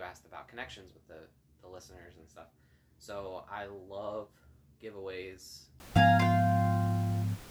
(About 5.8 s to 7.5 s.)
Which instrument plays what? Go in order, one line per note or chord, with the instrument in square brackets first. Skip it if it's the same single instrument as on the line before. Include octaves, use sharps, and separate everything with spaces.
[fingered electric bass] G#2 F3 B3 [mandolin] F5 G#5 A#5
[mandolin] F4 G5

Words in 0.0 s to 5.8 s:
asked about connections with the the listeners and stuff. So I love giveaways